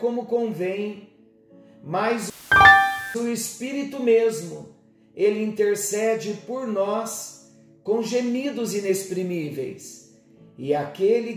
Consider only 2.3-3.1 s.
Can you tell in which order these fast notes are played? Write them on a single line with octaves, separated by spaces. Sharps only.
G6 D6 G5 A6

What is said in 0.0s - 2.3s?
como convém, mas